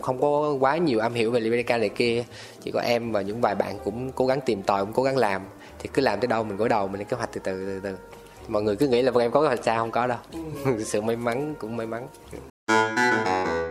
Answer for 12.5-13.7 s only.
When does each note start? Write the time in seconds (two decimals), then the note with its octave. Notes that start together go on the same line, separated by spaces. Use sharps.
12.69 A2
12.96 B2
13.11 A2
13.25 F#2
13.44 E2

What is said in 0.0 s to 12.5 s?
không có quá nhiều am hiểu về Liberica này kia. Chỉ có em và những vài bạn cũng cố gắng tìm tòi cũng cố gắng làm. Thì cứ làm tới đâu mình gối đầu mình lên kế hoạch từ từ từ từ mọi người cứ nghĩ là bọn em có kế hoạch sao không có đâu. Ừ. sự may mắn cũng may mắn